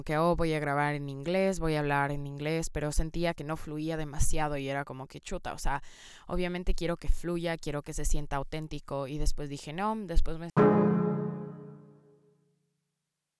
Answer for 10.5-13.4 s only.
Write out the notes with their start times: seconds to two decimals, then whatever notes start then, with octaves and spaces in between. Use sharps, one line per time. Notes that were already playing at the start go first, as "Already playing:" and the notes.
10.57 D3 F3 G#3 G#4